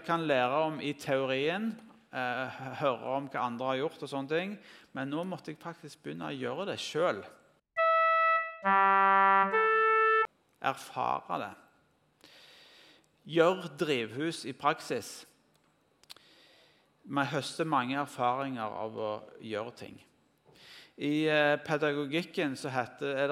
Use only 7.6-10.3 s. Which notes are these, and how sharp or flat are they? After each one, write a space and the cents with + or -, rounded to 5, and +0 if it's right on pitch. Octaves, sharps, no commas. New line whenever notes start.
E5 -15
G3 -10
A4 +5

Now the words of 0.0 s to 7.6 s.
vi kan lære om i teorien. Høre om hva andre har gjort, og sånne ting. men nå måtte jeg faktisk begynne å gjøre det sjøl.